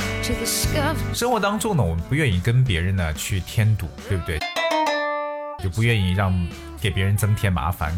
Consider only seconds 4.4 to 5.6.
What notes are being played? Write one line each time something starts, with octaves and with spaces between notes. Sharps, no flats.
F4
E4
D#4
D4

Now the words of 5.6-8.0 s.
就不愿意让给别人增添麻烦。